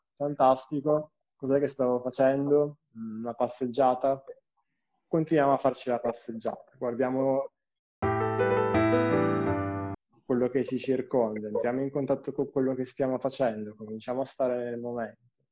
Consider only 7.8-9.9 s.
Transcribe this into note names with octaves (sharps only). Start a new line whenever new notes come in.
A2 G4
A4
G3 B4
B4
A4
A2 E4
B3
E3 G3 D4
G2 D4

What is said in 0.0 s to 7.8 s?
fantastico, cos'è che stavo facendo? Mm, una passeggiata? Continuiamo a farci la passeggiata, guardiamo